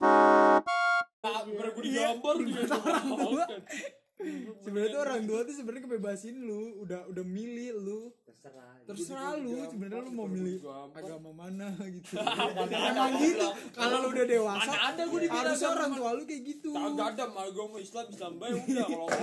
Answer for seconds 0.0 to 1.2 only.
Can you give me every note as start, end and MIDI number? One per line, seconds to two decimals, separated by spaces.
0.02 0.58 56
0.02 0.58 61
0.02 0.58 63
0.02 0.58 66
0.67 1.00 77
0.67 1.00 85
0.67 1.00 89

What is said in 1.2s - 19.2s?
baru gue digambar Iya, di mata orang tua. Sebenarnya tuh orang tua tuh sebenarnya kebebasin lu, udah udah milih lu. terserah. Terserah lu, sebenarnya lu mau milih agama mana gitu. Emang gitu. Kalau lu udah dewasa, ada dibela harusnya agama. orang tua lu kayak gitu. Kagak ada mah gue mau Islam Islam baik udah kalau